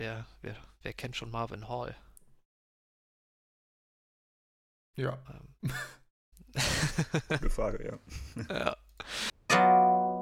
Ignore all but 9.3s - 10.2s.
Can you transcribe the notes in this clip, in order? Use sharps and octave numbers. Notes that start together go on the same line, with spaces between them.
F#3 B3 F4 D5 D#5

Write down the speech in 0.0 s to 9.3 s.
wer, wer, wer kennt schon Marvin Hall? Ja. Ähm. Gute Frage, ja. ja.